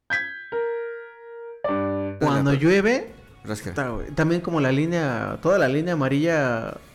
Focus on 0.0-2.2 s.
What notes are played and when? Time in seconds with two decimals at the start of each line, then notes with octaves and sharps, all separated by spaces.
0.10 G6 G#6 B6
0.52 A#4
1.64 G2 D5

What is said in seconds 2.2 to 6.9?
la cuando llueve. También como la línea, toda la línea amarilla